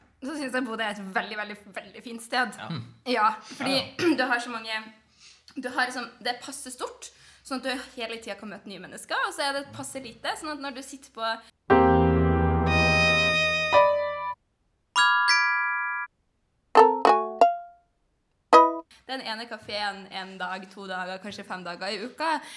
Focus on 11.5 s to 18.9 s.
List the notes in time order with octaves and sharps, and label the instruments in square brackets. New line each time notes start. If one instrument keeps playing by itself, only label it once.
[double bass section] E2 E3 [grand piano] A#3 C4 G4
[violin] D#5
[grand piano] D5 B5
[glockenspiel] B5 D6 F6 G#6
G#6 B6 D7
[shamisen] C4 A4 A#4
A3 F#4 G#5
F5
E4 B4 D#5